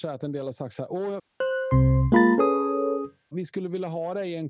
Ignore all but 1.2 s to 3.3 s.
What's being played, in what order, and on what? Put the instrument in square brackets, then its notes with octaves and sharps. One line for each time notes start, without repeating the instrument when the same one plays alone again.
[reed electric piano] C5 [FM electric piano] F#6
[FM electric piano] C2 C3 C6
[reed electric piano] G#3 B5 A6 [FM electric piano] A#3 F4 A#5
[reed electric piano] C#4 G#4 D#6 [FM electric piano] A4 B4 C#5